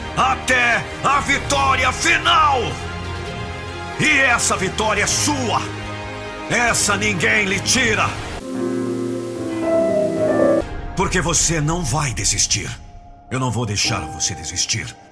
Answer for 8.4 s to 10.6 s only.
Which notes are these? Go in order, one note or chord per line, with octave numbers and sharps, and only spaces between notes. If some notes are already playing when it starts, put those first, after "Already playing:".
Already playing: A#2 G3 C4
A#2
A#2
C4
A2
G3 E5
E3 D#5
A2 D#5
D5
A2 C#5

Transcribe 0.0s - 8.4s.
até a vitória final. E essa vitória é sua. Essa ninguém lhe tira,